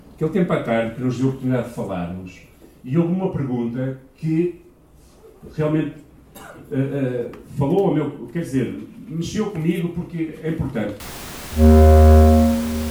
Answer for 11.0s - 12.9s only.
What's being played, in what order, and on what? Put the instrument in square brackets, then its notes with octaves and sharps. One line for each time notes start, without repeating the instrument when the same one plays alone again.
[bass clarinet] D#2